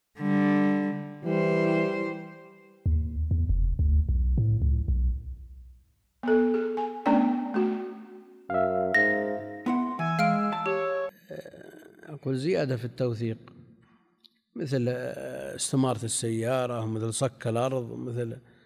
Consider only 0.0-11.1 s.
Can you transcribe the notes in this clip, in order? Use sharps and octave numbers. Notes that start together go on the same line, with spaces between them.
D3 G3
E3 G3 C5
D#2
E2
F1
D2
B1
A2
C#2
B1
B3 A4
G#4
G#5
A3 B3 C#4 D4 D5 G5
A3 F#4
F#2 E5 F5
G#2 A#6
B3 E4 F#5 C6
E3 G#5 E6
G#3 F5 F6 D7
A5
G4 C#5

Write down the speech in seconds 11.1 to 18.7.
أقول زيادة في التوثيق. مثل استمارة السيارة مثل صك الأرض مثل